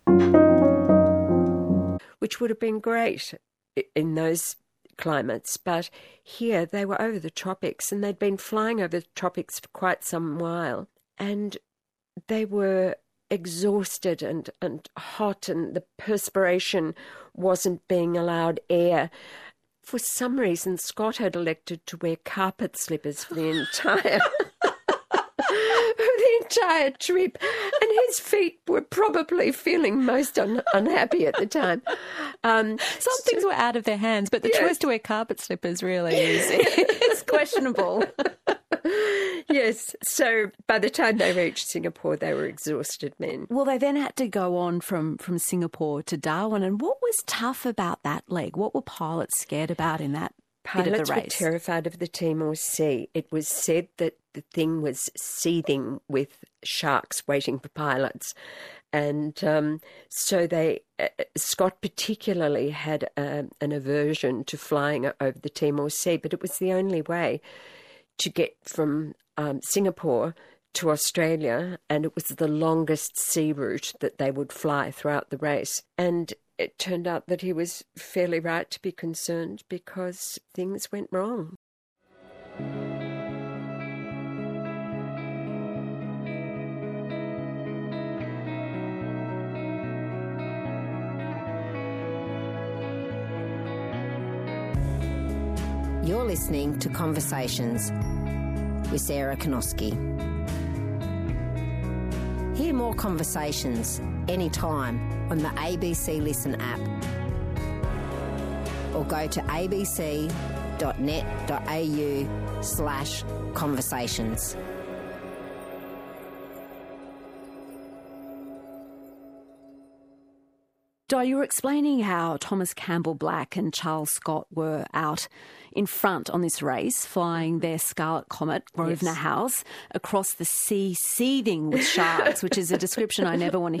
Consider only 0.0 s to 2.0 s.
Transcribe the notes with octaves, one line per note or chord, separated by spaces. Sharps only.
F#2 F4
D#4
F3 C4
C#4
F#2 D#4
F3 C4
F#2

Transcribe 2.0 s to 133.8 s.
which would have been great in those climates, but here they were over the tropics and they'd been flying over the tropics for quite some while and they were exhausted and, and hot and the perspiration wasn't being allowed air. For some reason, Scott had elected to wear carpet slippers for the entire the entire trip, and his feet were probably feeling most un- unhappy at the time. Um, Some things were out of their hands, but the choice to wear carpet slippers really is, is questionable. yes. So by the time they reached Singapore, they were exhausted men. Well, they then had to go on from, from Singapore to Darwin. And what was tough about that leg? What were pilots scared about in that Pilots were terrified of the Timor Sea. It was said that the thing was seething with sharks waiting for pilots. And um, so they, uh, Scott particularly had uh, an aversion to flying over the Timor Sea, but it was the only way to get from um, Singapore to Australia, and it was the longest sea route that they would fly throughout the race. And it turned out that he was fairly right to be concerned because things went wrong. You're listening to Conversations with Sarah Kanowski. Hear more conversations anytime on the ABC Listen app or go to abc.net.au slash conversations. Di, you were explaining how Thomas Campbell Black and Charles Scott were out in front on this race, flying mm-hmm. their Scarlet Comet Grosvenor yes. House across the sea, seething with sharks, which is a description I never want to